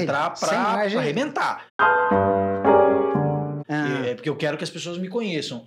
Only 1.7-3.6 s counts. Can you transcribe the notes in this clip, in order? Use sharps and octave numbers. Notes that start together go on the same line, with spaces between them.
B4 A5 C6 D#6 F6 G6
G2
C#4 G4 G#4 A#4 D5
D3